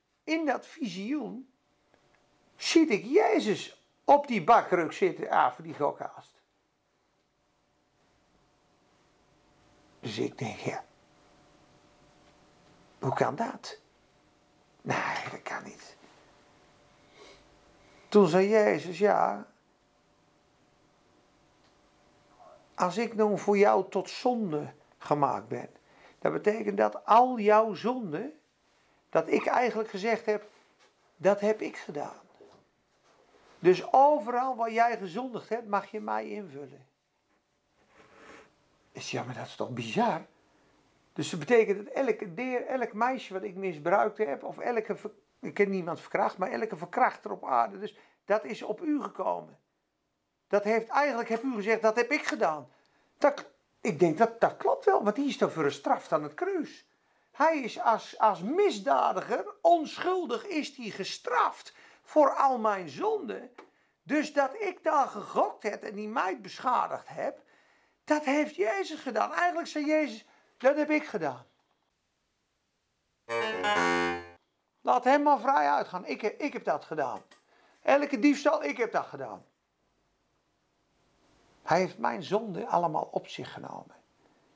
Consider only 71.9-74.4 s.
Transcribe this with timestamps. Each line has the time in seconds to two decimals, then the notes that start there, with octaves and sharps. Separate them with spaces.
73.29 A#2
73.41 A3
73.52 F#2
73.63 G#3
73.75 F2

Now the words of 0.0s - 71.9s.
in dat visioen, zie ik Jezus op die bakruk zitten. Ah, voor die gokhaast. Dus ik denk, ja. Hoe kan dat? Nee, dat kan niet. Toen zei Jezus, ja. Als ik nou voor jou tot zonde gemaakt ben. Dat betekent dat al jouw zonden. Dat ik eigenlijk gezegd heb. Dat heb ik gedaan. Dus overal waar jij gezondigd hebt, mag je mij invullen. Is ja, maar dat is toch bizar? Dus dat betekent dat elke deer, elk meisje wat ik misbruikt heb, of elke, ik ken niemand verkracht, maar elke verkrachter op aarde, dus dat is op u gekomen. Dat heeft, eigenlijk heb u gezegd, dat heb ik gedaan. Dat, ik denk, dat, dat klopt wel, want die is toch voor een straf aan het kruis. Hij is als, als misdadiger, onschuldig is hij gestraft voor al mijn zonden. Dus dat ik daar gegokt heb en die meid beschadigd heb, dat heeft Jezus gedaan. Eigenlijk zei Jezus, dat heb ik gedaan.